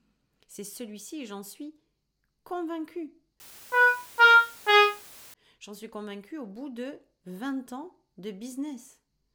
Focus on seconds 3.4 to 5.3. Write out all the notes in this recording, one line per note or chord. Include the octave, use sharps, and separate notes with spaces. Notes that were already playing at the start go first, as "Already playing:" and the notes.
B4
A#4
G#4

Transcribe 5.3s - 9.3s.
J'en suis convaincue au bout de 20 ans de business.